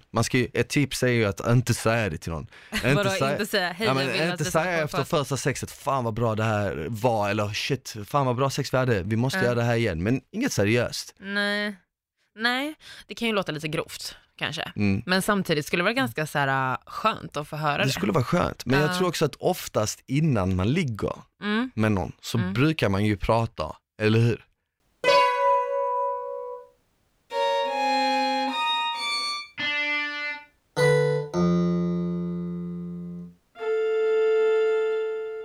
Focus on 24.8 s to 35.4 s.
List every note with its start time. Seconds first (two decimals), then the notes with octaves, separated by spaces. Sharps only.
25.04 B4 C#5
27.31 A#4 C#5
27.68 C4 G#5
28.50 A#5 D#6
28.95 D6 C#7
29.60 D4
30.77 D3 B4 B5
31.34 F2
33.57 A4 F5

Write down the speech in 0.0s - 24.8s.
Man ska ju, ett tips är ju att inte säga det till någon. vadå inte säga hej ja, jag men att inte säga efter fast- första sexet, fan vad bra det här var, eller shit, fan vad bra sex vi hade, vi måste Ja. göra det här igen. Men inget seriöst. Nej. Nej, det kan ju låta lite grovt kanske. Mm. Men samtidigt skulle det vara ganska så här, äh, skönt att få höra det. Det skulle vara skönt, men jag Ja. tror också att oftast innan man ligger Mm. med någon så Mm. brukar man ju prata, eller hur?